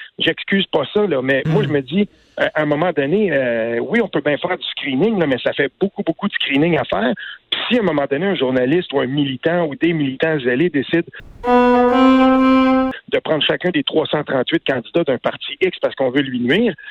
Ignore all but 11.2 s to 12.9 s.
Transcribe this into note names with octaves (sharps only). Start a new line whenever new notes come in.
B3
C4
C4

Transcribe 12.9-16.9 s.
de prendre chacun des 338 candidats d'un parti X parce qu'on veut lui nuire,